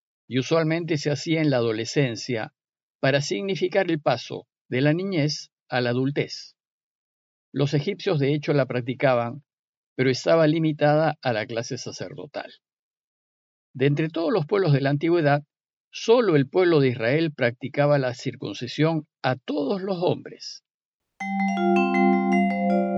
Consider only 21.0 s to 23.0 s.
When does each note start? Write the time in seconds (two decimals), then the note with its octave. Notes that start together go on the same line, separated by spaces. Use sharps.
21.20 G3 G5
21.40 G3
21.48 F5
21.57 F4
21.76 C4 G5
21.94 G3 G5
22.13 G3
22.32 G3 F5
22.50 G3 C5
22.70 F4 D5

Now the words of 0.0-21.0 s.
y usualmente se hacía en la adolescencia para significar el paso de la niñez a la adultez. Los egipcios de hecho la practicaban, pero estaba limitada a la clase sacerdotal. De entre todos los pueblos de la antigüedad, solo el pueblo de Israel practicaba la circuncisión a todos los hombres,